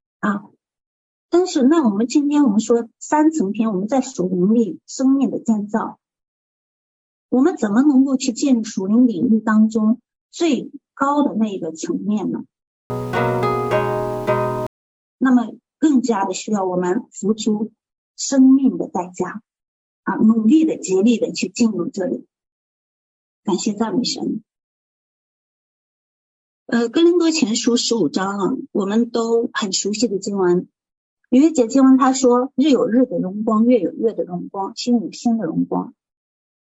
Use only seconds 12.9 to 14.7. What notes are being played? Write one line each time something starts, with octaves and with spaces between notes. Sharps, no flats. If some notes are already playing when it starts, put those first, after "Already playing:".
Already playing: B2 F#3 G#4
B2 F#3 A#3 C#4 F#4
G#4
B2 G#3 D#4 C#5
B2 G#3 D#4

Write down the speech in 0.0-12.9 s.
啊。但是，那我们今天我们说三层天，我们在属灵里生命的建造，我们怎么能够去进入属灵领域当中最高的那一个层面呢？